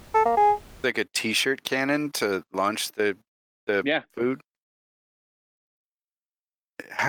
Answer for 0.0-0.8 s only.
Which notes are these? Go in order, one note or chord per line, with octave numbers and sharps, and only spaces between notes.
A4
A#3
G#4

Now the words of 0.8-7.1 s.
like a T-shirt cannon to launch the the Yeah. food? How